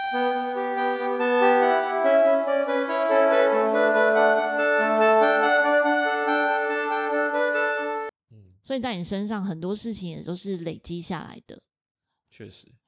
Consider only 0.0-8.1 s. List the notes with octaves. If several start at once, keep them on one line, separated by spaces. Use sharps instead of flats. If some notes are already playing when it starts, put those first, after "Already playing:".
Already playing: G5
B3
B3
G4
B3 G5
B3
B3 A5
G4
E4 F#5
E4
C#4 E5
C#4
C#4 D5
C#4 B4
E4 C#5
C#4 A4
A4 B4
A3 A4
D4 B4
A3 B4
D4 F#5
D4
A4 A5
A3
A4 A5
D4 G5
D4 F#5
D4 D5
D4 F#5
A4
D4 G5
A4
D4 A5
A4 G5
D4 A4
D4 B4
A4 A5
A4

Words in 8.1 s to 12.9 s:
嗯，所以在你身上很多事情也都是累积下来的，确实。